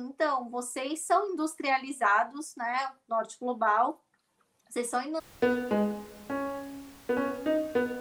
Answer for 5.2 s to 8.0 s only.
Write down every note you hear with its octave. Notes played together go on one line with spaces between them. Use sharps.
B3
G#3
C#4
B3
C#4
D#4
B3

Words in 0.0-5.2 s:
então, vocês são industrializados, né? Norte global, vocês são